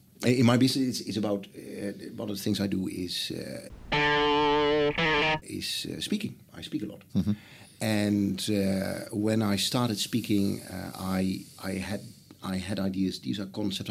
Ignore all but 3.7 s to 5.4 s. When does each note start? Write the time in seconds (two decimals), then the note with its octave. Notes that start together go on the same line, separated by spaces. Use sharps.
3.93 D3
4.98 E3
5.05 D#3
5.14 D3
5.22 D#3